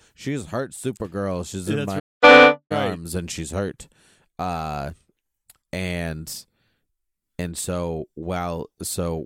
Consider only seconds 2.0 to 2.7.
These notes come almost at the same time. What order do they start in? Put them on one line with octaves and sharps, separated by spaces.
B3 D4 D3 C4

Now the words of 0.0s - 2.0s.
she's hurt, Supergirl. She's in my